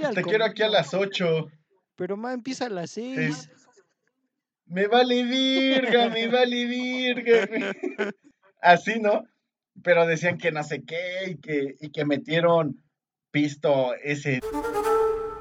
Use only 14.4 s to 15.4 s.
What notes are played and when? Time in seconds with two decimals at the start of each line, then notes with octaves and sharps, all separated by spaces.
14.42 A4
14.52 D4
14.63 A#4
14.73 G#4
14.83 A4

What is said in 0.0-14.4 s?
pues te quiero aquí a las 8. Pero ma empieza a las seis. Me vale virga, me vale virga. Así, ¿no? Pero decían que no sé qué y que, y que metieron pisto ese